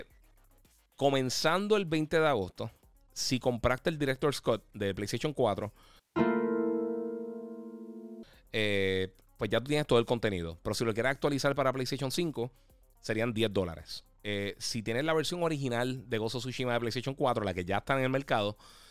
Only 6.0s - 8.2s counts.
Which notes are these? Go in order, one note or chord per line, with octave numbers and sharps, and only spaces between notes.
A3 A#3 E4 F4